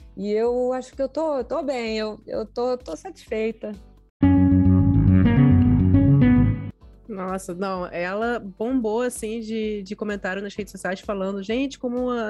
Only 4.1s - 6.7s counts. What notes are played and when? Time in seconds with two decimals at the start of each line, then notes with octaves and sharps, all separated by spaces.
4.23 F#2 C#4
4.37 F#2
4.51 F#2
4.65 F#2
4.79 G#1
4.94 G#1
5.07 F#2
5.22 G#1 A#3
5.36 C#3 B3
5.51 F#2
5.65 G#1
5.79 F#2
5.94 G#1 C#4
6.08 C#3
6.21 G#1 B3
6.36 G#1